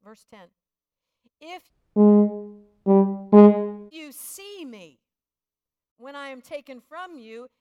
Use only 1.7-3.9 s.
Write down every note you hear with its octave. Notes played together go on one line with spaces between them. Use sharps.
G#3
G3
G#3